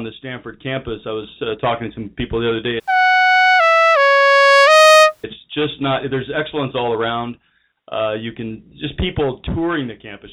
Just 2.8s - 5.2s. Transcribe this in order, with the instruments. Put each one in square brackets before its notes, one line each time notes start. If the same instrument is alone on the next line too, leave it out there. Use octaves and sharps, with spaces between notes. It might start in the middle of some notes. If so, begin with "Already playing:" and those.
[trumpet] F#5
E5
C#5
D#5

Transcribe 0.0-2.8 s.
the Stanford campus, I was uh, talking to some people the other day.